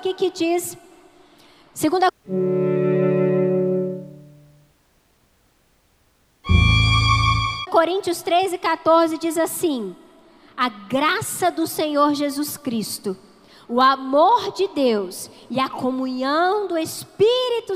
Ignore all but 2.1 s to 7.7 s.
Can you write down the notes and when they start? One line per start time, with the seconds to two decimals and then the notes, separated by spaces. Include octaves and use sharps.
2.29 D3 F#3
6.49 A1 E2 C#6 D6